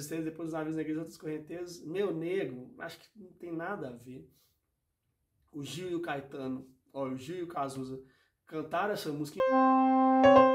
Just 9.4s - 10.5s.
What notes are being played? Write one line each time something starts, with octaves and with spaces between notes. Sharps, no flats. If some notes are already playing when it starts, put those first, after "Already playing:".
Already playing: C5
C4
C#5
C5